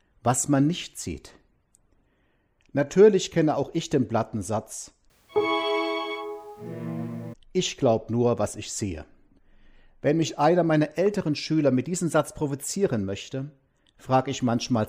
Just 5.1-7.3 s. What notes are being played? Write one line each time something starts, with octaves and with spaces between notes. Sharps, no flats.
E4 G#4 C#6
A#2 E3